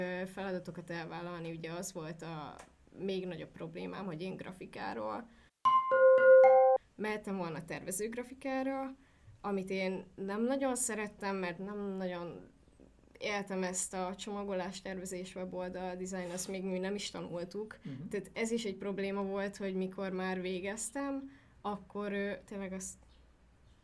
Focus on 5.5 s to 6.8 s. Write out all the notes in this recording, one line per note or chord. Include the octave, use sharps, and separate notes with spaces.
C6
C5
C5
G5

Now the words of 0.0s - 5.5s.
feladatokat elvállalni, ugye az volt a még nagyobb problémám, hogy én grafikáról